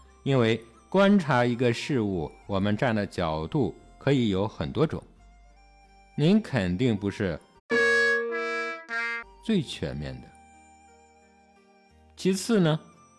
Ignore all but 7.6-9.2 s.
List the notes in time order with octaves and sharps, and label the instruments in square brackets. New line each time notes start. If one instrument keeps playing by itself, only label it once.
[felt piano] A#3 [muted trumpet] C#5
[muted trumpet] E4
A#3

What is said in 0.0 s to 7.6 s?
因为观察一个事物，我们站的角度可以有很多种，您肯定不是